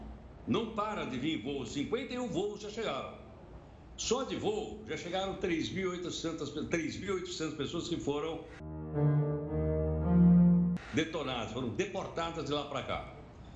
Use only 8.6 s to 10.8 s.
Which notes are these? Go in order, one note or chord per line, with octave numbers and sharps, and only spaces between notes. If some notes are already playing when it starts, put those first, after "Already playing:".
Already playing: D#2
D3
D#2 D#3
F3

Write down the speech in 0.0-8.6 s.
Não para de vir voo, 51 voos já chegaram. Só de voo já chegaram 3.800 pessoas que foram